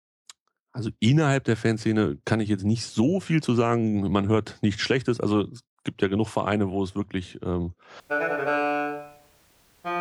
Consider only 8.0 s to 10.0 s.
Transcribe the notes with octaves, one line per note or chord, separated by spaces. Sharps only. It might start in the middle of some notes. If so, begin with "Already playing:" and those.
D3
E3
D3
C#3
D3
F3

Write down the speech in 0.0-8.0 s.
Also innerhalb der Fanszene kann ich jetzt nicht so viel zu sagen. Man hört nichts Schlechtes. Also es gibt ja genug Vereine, wo es wirklich ähm,